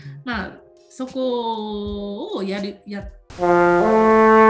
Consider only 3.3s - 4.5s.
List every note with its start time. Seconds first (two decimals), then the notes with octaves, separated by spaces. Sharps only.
3.40 F3
3.81 A3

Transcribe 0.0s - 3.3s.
まあそこをやるやっ